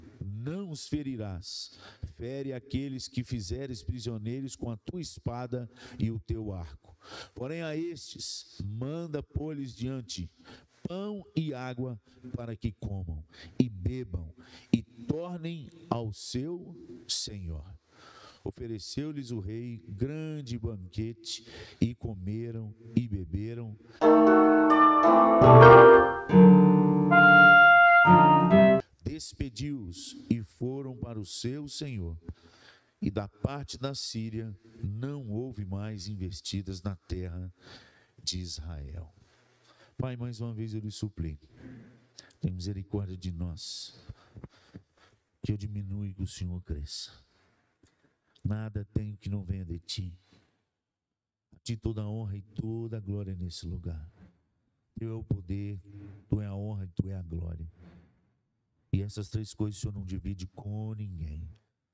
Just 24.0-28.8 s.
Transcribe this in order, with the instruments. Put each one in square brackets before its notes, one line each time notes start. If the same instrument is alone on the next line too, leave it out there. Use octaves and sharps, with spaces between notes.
[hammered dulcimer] D#3 A3 A4
F#4 A4
D5
E3 A3 C4
[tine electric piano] B2 A4 [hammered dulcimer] G3 C#6 D6
[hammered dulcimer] C4 F4 G4 [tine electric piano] A#4 G6
[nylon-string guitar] D3 D#3 F#3
[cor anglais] F5
[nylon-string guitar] D3 F3 C#4 [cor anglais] D#4
[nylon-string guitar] C3 G3 [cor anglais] E5